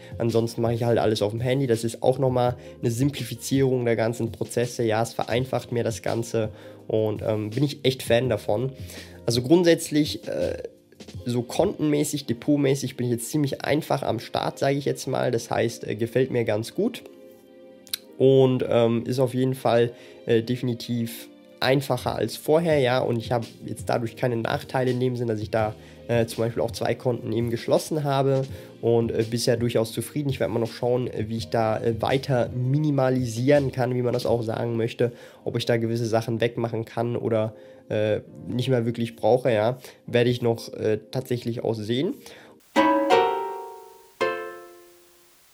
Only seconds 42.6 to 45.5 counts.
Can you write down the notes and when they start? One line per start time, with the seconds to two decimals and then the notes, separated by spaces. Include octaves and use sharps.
42.76 C#4 D#4 E4 C#5 B5
43.10 F#4 G4 A4 A#4 C5 F#5
44.21 F4 A4 C5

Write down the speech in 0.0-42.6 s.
Ansonsten mache ich halt alles auf dem Handy. Das ist auch nochmal eine Simplifizierung der ganzen Prozesse. Ja, es vereinfacht mir das Ganze und ähm, bin ich echt Fan davon. Also grundsätzlich, äh, so kontenmäßig, depotmäßig bin ich jetzt ziemlich einfach am Start, sage ich jetzt mal. Das heißt, äh, gefällt mir ganz gut und ähm, ist auf jeden Fall äh, definitiv einfacher als vorher, ja, und ich habe jetzt dadurch keine Nachteile in dem Sinn, dass ich da äh, zum Beispiel auch zwei Konten eben geschlossen habe und äh, bisher durchaus zufrieden. Ich werde mal noch schauen, äh, wie ich da äh, weiter minimalisieren kann, wie man das auch sagen möchte, ob ich da gewisse Sachen wegmachen kann oder äh, nicht mehr wirklich brauche, ja, werde ich noch äh, tatsächlich auch sehen.